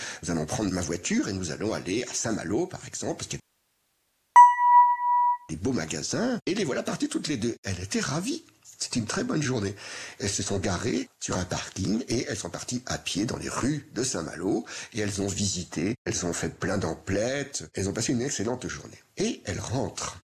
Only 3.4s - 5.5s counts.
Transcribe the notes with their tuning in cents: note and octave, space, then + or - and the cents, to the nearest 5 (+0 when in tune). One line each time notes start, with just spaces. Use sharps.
B5 -25